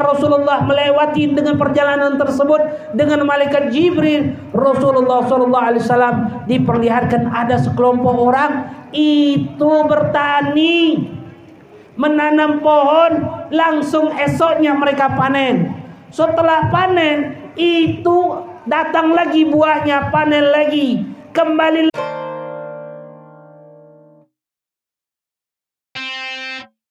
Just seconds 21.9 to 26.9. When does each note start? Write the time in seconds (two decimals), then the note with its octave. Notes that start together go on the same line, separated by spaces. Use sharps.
21.94 D#3 A#3 D4 C5
25.96 C4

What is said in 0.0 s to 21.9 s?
Rasulullah melewati dengan perjalanan tersebut dengan malaikat Jibril, Rasulullah sallallahu alaihi wasallam diperlihatkan ada sekelompok orang itu bertani menanam pohon langsung esoknya mereka panen. Setelah panen itu datang lagi buahnya, panen lagi, kembali